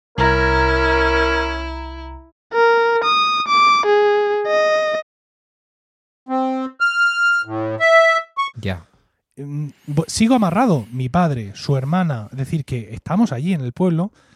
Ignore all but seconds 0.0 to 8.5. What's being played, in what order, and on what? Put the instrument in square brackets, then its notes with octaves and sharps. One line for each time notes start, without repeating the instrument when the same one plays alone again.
[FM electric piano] C2 A#5 [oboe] C#4 [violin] E4 [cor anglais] A#4
[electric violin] A#4
D#6
D6
G#4
D#5
[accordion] C4
F6
A2
E5
C#6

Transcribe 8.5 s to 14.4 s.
Ya. Mm, Sigo amarrado, mi padre, su hermana. Es decir, que estamos allí en el pueblo,